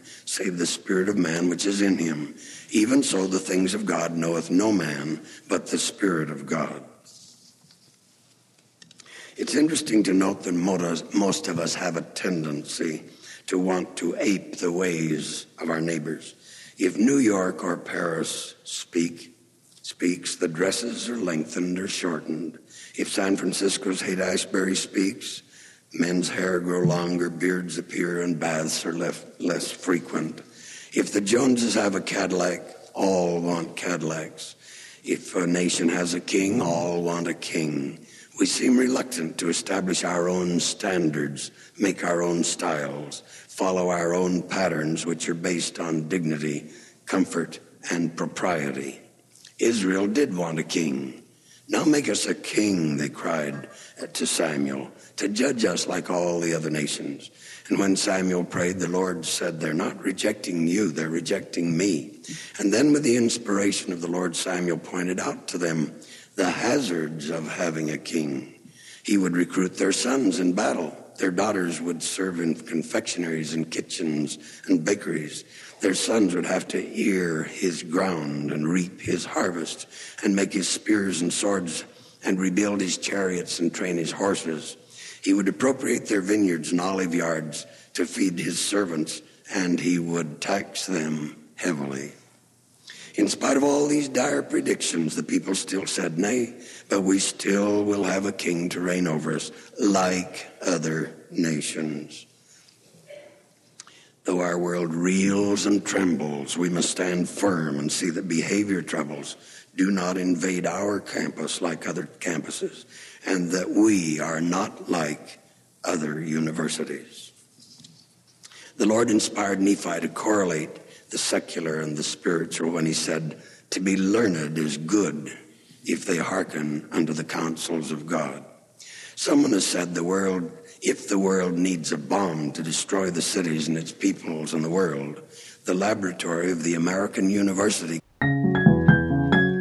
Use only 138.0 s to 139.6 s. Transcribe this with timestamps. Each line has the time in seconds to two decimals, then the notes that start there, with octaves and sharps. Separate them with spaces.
138.21 C#3 A#6
138.44 F#3
138.55 G#6
138.66 E2
138.88 E2 G6
139.10 C#3
139.32 F#3 G#6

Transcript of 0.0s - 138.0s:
save the Spirit of man which is in him? Even so, the things of God knoweth no man, but the Spirit of God. It's interesting to note that most of us have a tendency to want to ape the ways of our neighbors. If New York or Paris speak, speaks, the dresses are lengthened or shortened. If San Francisco's Haight Ashbury speaks, men's hair grow longer, beards appear, and baths are left less frequent. If the Joneses have a Cadillac, all want Cadillacs. If a nation has a king, all want a king. We seem reluctant to establish our own standards, make our own styles, follow our own patterns, which are based on dignity, comfort, and propriety. Israel did want a king. Now make us a king, they cried to Samuel, to judge us like all the other nations. And when Samuel prayed, the Lord said, They're not rejecting you, they're rejecting me. And then, with the inspiration of the Lord, Samuel pointed out to them the hazards of having a king. He would recruit their sons in battle. Their daughters would serve in confectionaries and kitchens and bakeries. Their sons would have to ear his ground and reap his harvest and make his spears and swords and rebuild his chariots and train his horses. He would appropriate their vineyards and olive yards to feed his servants, and he would tax them heavily. In spite of all these dire predictions, the people still said, Nay, but we still will have a king to reign over us like other nations. Though our world reels and trembles, we must stand firm and see that behavior troubles do not invade our campus like other campuses, and that we are not like other universities. The Lord inspired Nephi to correlate the secular and the spiritual when he said, To be learned is good if they hearken unto the counsels of God. Someone has said the world, if the world needs a bomb to destroy the cities and its peoples and the world, the laboratory of the American university